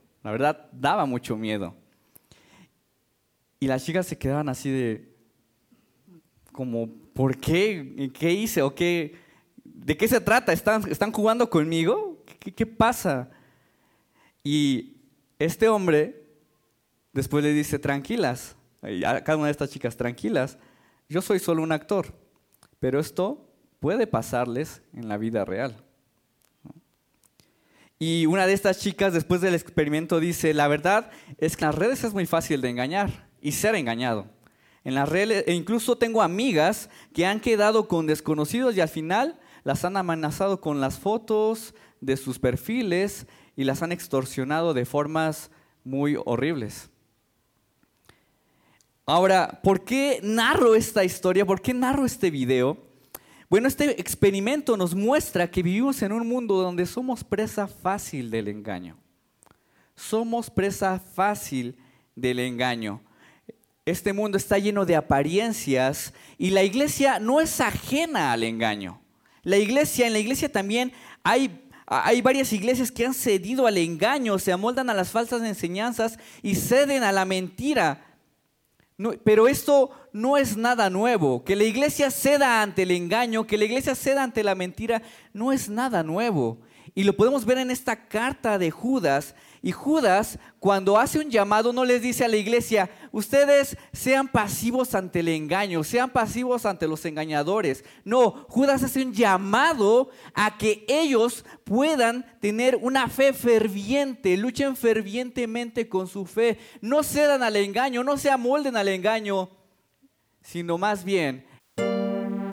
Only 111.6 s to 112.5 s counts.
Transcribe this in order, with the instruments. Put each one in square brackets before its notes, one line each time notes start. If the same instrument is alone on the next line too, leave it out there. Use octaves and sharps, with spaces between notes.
[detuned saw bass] G3 [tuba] A#3 [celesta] A#4 [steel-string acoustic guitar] D5 F5